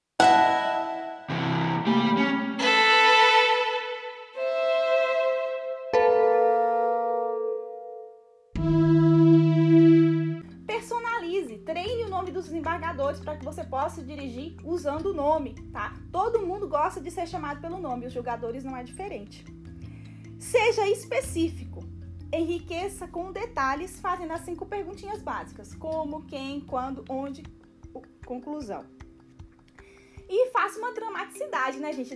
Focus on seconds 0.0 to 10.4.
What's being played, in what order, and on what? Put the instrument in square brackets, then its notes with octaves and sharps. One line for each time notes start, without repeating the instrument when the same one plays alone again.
[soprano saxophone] E4 [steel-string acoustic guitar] D#5 E5 A5 [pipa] F#5
[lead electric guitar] C3 E3
[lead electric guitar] G3 G4 [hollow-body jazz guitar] A3 A#3 G#5
[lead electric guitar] C#4
[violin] A4 B4
C5 E5
[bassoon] A#3 [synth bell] A4 B4
[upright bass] D#3 [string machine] E4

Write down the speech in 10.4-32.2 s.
Personalize, treine o nome dos desembargadores para que você possa dirigir usando o nome, tá? Todo mundo gosta de ser chamado pelo nome, os julgadores não é diferente. Seja específico enriqueça com detalhes, fazendo as cinco perguntinhas básicas: como, quem, quando, onde, conclusão. E faça uma dramaticidade, né, gente?